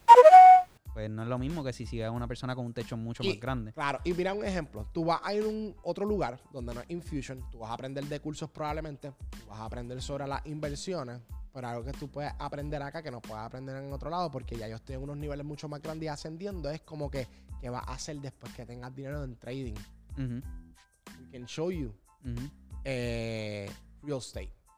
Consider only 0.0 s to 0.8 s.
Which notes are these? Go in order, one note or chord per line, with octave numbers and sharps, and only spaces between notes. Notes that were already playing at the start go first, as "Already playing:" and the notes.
A#5
B4
D#5
F#5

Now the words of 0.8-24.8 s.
Pues no es lo mismo que si sigues a una persona con un techo mucho más grande. Claro, y mira un ejemplo. Tú vas a ir a un otro lugar donde no es Infusion, tú vas a aprender de cursos probablemente, tú vas a aprender sobre las inversiones, pero algo que tú puedes aprender acá que no puedes aprender en otro lado, porque ya yo estoy en unos niveles mucho más grandes y ascendiendo, es como que, ¿qué vas a hacer después que tengas dinero en trading? We can show you eh, real estate.